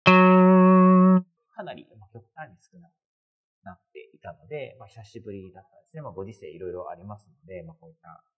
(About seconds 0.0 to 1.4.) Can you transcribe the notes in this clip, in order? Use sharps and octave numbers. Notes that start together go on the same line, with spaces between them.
F#3